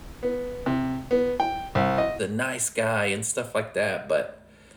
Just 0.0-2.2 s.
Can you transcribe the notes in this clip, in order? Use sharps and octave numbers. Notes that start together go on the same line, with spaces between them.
B3
C3
B3
G5
C2
D#5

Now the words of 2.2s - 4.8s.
a nice guy and stuff like that. But